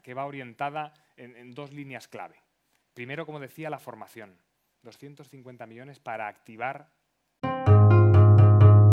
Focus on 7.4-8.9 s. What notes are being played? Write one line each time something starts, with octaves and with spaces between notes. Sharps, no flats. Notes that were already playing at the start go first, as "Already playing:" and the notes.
C4
G#2
F4
G#2
G#2
G#2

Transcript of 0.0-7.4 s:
que va orientada en dos líneas clave. Primero, como decía, la formación. 250 millones para activar